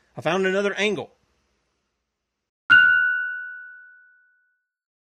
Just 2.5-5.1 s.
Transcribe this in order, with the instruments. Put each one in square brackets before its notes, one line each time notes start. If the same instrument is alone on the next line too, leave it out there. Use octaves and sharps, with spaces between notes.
[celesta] F6 F#6 F7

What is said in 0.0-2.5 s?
I found another angle.